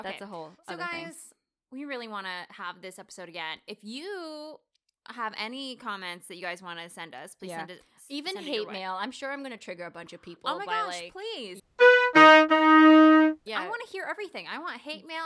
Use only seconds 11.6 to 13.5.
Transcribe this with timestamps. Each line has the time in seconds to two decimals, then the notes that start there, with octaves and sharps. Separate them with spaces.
11.79 B4
12.14 D#4
12.50 D#4